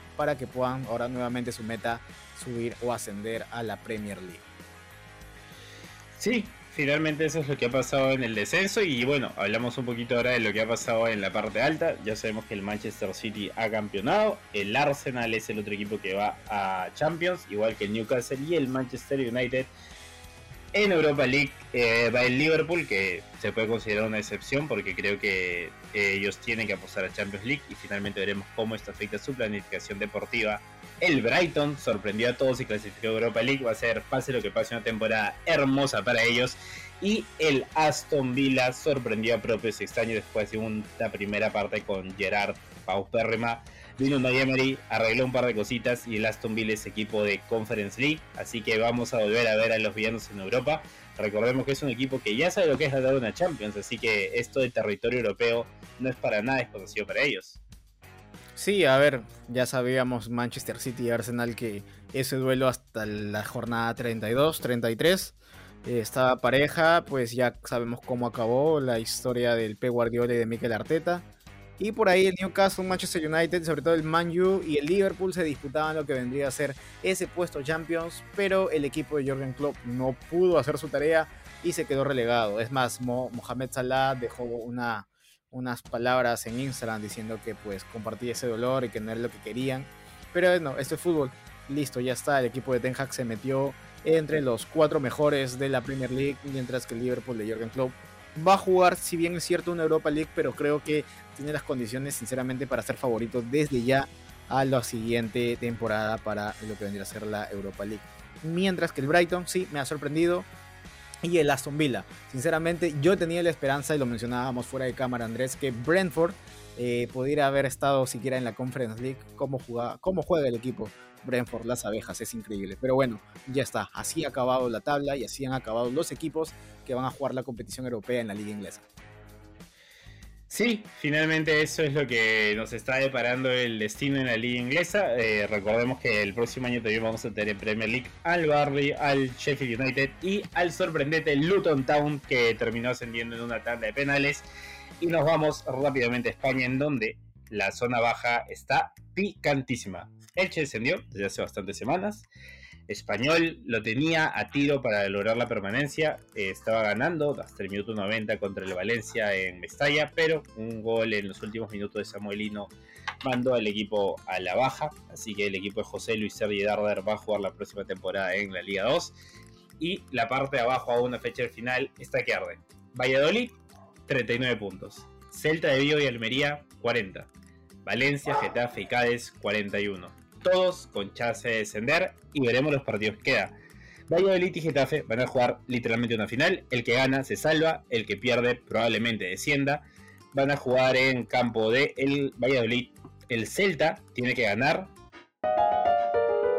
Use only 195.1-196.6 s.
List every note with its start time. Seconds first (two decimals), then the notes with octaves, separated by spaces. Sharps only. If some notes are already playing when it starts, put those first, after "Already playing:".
195.44 D#5 F#5
195.57 F5 G#5
195.72 D#5 F#5
195.85 D5 F5
196.14 A#4 D5
196.29 G#4
196.43 B4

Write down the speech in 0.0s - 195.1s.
para que puedan ahora nuevamente su meta subir o ascender a la Premier League. Sí, finalmente eso es lo que ha pasado en el descenso y bueno, hablamos un poquito ahora de lo que ha pasado en la parte alta. Ya sabemos que el Manchester City ha campeonado, el Arsenal es el otro equipo que va a Champions, igual que el Newcastle y el Manchester United. En Europa League eh, va el Liverpool, que se puede considerar una excepción porque creo que ellos tienen que apostar a Champions League y finalmente veremos cómo esto afecta su planificación deportiva el Brighton sorprendió a todos y clasificó a Europa League. Va a ser, pase lo que pase, una temporada hermosa para ellos. Y el Aston Villa sorprendió a propios extraños después de una primera parte con Gerard paupérrima. Vino Emery, arregló un par de cositas y el Aston Villa es equipo de Conference League. Así que vamos a volver a ver a los villanos en Europa. Recordemos que es un equipo que ya sabe lo que es ganar una Champions, así que esto de territorio europeo no es para nada desconocido para ellos. Sí, a ver, ya sabíamos Manchester City y Arsenal que ese duelo hasta la jornada 32, 33 eh, estaba pareja, pues ya sabemos cómo acabó la historia del P. Guardiola y de Mikel Arteta. Y por ahí el Newcastle, Manchester United, sobre todo el Man U y el Liverpool se disputaban lo que vendría a ser ese puesto Champions, pero el equipo de Jürgen Klopp no pudo hacer su tarea y se quedó relegado. Es más, Mohamed Salah dejó una unas palabras en Instagram diciendo que pues compartía ese dolor y que no era lo que querían. Pero no, esto es fútbol. Listo, ya está. El equipo de Ten Hag se metió entre los cuatro mejores de la Premier League, mientras que el Liverpool de Jürgen Klopp va a jugar, si bien es cierto, una Europa League, pero creo que tiene las condiciones, sinceramente, para ser favorito desde ya a la siguiente temporada para lo que vendría a ser la Europa League. Mientras que el Brighton, sí, me ha sorprendido y el Aston Villa. Sinceramente, yo tenía la esperanza, y lo mencionábamos fuera de cámara, Andrés, que Brentford eh, pudiera haber estado siquiera en la Conference League. ¿Cómo, ¿Cómo juega el equipo Brentford? Las abejas, es increíble. Pero bueno, ya está. Así ha acabado la tabla y así han acabado los equipos que van a jugar la competición europea en la liga inglesa. Sí, finalmente eso es lo que nos está deparando el destino en la liga inglesa. Eh, recordemos que el próximo año también vamos a tener en Premier League al Barley, al Sheffield United y al sorprendente Luton Town que terminó ascendiendo en una tanda de penales. Y nos vamos rápidamente a España en donde la zona baja está picantísima. Elche descendió desde hace bastantes semanas. Español lo tenía a tiro para lograr la permanencia. Eh, estaba ganando hasta el minuto 90 contra el Valencia en Mestalla, pero un gol en los últimos minutos de Samuelino mandó al equipo a la baja. Así que el equipo de José Luis Sergi Darder va a jugar la próxima temporada en la Liga 2. Y la parte de abajo a una fecha del final está que arde. Valladolid, 39 puntos. Celta de Vigo y Almería, 40. Valencia, Getafe y Cádiz, 41 todos con chance de descender y veremos los partidos que queda. Valladolid y Getafe van a jugar literalmente una final. El que gana se salva, el que pierde probablemente descienda. Van a jugar en campo de el Valladolid. El Celta tiene que ganar,